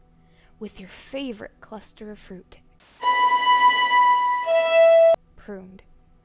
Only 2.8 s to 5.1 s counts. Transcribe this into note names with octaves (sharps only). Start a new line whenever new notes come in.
B5
E5